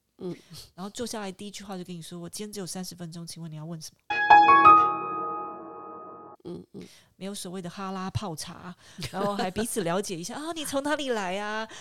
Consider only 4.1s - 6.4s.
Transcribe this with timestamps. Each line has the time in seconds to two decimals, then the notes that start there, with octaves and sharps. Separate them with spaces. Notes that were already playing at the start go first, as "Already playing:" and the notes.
Already playing: G#5
4.30 G#5
4.48 C#6
4.65 D#6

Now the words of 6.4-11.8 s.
嗯嗯，没有所谓的哈拉泡茶，然后还彼此了解一下啊，你从哪里来啊？